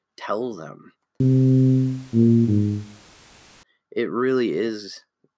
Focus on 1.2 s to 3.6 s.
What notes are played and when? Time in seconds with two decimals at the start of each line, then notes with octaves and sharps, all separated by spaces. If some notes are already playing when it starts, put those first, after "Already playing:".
Already playing: C3
2.13 A#2
2.47 G#2